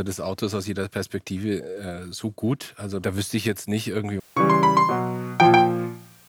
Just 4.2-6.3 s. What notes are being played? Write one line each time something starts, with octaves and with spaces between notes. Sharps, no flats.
C#3 E3 G3 C#6
C6
B5
C6
B2 F#3
A#2 F3 G5
G5